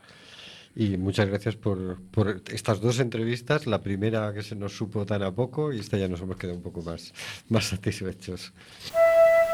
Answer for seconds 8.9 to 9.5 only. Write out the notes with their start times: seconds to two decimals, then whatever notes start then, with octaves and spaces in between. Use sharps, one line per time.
8.94 E5